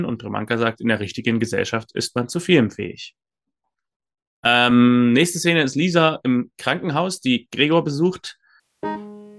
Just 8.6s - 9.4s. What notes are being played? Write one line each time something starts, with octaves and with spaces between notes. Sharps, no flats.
G#3 D#4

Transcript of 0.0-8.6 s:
Und Romanka sagt, in der richtigen Gesellschaft ist man zu vielem fähig. Ähm, nächste Szene ist Lisa im Krankenhaus, die Gregor besucht.